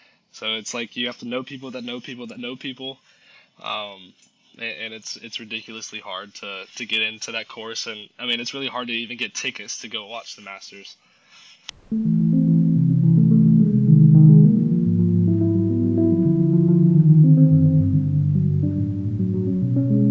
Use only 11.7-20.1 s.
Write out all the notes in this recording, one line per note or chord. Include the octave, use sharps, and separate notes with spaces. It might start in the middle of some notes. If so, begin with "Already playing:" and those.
A3
E3
E3
C4
E3
E3
C3
C#4
E3
A3
A3
E3
G#3
C3
D#3
D#3
D#3
G#3
A#3
F3
F3
G#2
F3
G#2
E4
E4
F#3
B3
F#3
E4
F3
D3
F3
F3
F3
D3
D#3
D#3
C4
C4
F#2
C4
G2
D3
D3
G2
F#3
G2
D4
A2
F#3
A2
F#3
F#3
C#4
B2
C#4
G#3